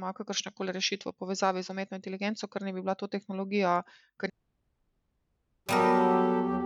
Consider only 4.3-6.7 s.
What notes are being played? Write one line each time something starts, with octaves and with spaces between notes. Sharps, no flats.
F#3 G3 B3 G4 A4 A#4
E2 F#3 G4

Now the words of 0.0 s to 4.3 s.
imajo kakršne koli rešitve v povezavi z umetno inteligenco, ker ne bi bila to tehnologija, ki